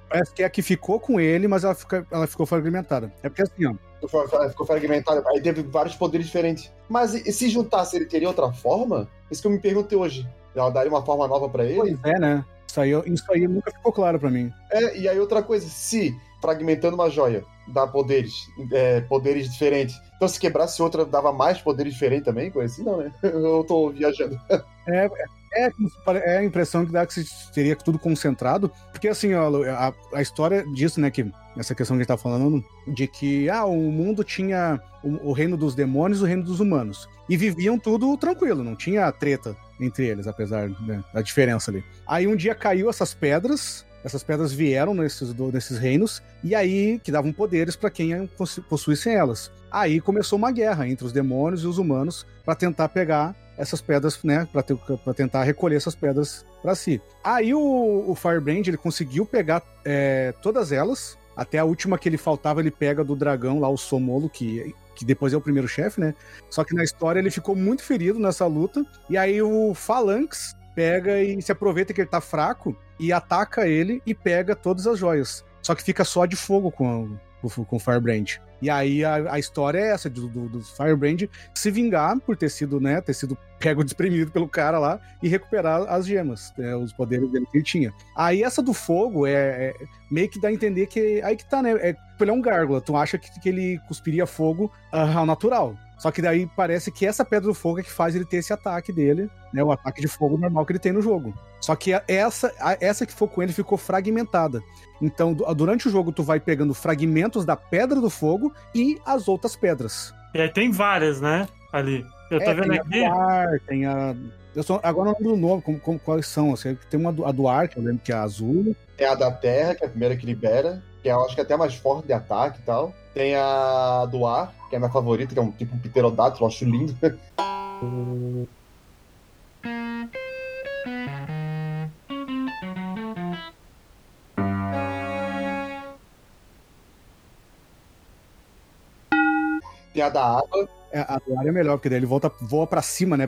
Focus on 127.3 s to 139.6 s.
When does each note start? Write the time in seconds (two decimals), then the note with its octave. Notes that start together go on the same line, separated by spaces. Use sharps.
127.38 G3 G#5
127.82 B2
129.65 A#3
130.15 C5
130.66 C#5
130.86 B3
131.07 C#3
131.29 D#3
132.10 C#4
132.28 C4
132.48 A5
132.62 F#3
132.76 F#3
132.96 A3
133.16 F3
133.33 E4
134.38 G2
134.73 C#4
139.12 D#4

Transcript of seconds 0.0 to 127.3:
Parece que é a que ficou com ele, mas ela, fica, ela ficou fragmentada. É porque assim, ó. Ficou- Ficou fragmentada, aí teve vários poderes diferentes. Mas e, se juntasse, ele teria outra forma? Isso que eu me perguntei hoje. Ela daria uma forma nova pra ele? Pois é, né? Isso aí, isso aí nunca ficou claro pra mim. É, e aí outra coisa, se fragmentando uma joia dá poderes, é, poderes diferentes, então se quebrasse outra dava mais poderes diferentes também? Coisa assim, não, né? Eu tô viajando. É, é, pare- é a impressão que dá que se teria tudo concentrado. Porque assim, ó, a, a história disso, né, que essa questão que a gente tá falando, de que ah, o mundo tinha o, o reino dos demônios e o reino dos humanos. E viviam tudo tranquilo, não tinha treta entre eles, apesar né, da diferença ali. Aí um dia caiu essas pedras. Essas pedras vieram nesses, do- nesses reinos, e aí que davam poderes para quem possu- possuíssem elas. Aí começou uma guerra entre os demônios e os humanos para tentar pegar essas pedras, né, para tentar recolher essas pedras para si. Aí o, o Firebrand ele conseguiu pegar é, todas elas, até a última que ele faltava ele pega do dragão lá o Somolo que que depois é o primeiro chefe, né? Só que na história ele ficou muito ferido nessa luta e aí o Phalanx pega e se aproveita que ele tá fraco e ataca ele e pega todas as joias. Só que fica só de fogo com, com, Firebrand. E aí a, a história é essa, do, do, Firebrand se vingar por ter sido, né, ter sido pego despremido pelo cara lá e recuperar as gemas, né, os poderes dele que ele tinha. Aí essa do fogo é, é meio que dá a entender que aí que tá, né, é, ele é um gárgula, tu acha que, que ele cuspiria fogo ah, ao natural. Só que daí parece que essa pedra do fogo é que faz ele ter esse ataque dele, né? O ataque de fogo normal que ele tem no jogo. Só que a- essa, a- essa que foi com ele ficou fragmentada. Então, du- durante o jogo, tu vai pegando fragmentos da pedra do fogo e as outras pedras. E aí tem várias, né? Ali. Eu tô É, vendo tem aqui. a do ar, tem a. Eu só, agora eu não lembro o nome, como, como- quais são. Que tem uma do, a do ar, que eu lembro que é azul. Tem a da terra, que é a primeira que libera, que eu acho que é até mais forte de ataque e tal. Tem a do ar, que é a minha favorita, que é um tipo um pterodátilo, eu acho lindo.